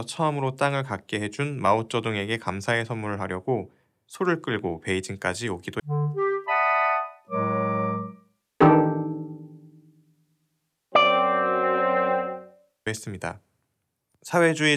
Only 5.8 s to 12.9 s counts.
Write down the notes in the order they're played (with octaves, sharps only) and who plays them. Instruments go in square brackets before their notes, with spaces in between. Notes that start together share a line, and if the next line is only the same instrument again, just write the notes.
[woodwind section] D3
G4
D5 E5 F#5 A5 B5 D#6
A2 F#3 G#3 A#4 C#5 D6
[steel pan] D#3 E3 D4 G4 A4
[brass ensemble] F#2 F#3 C4 [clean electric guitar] D5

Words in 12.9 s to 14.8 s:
했습니다. 사회주의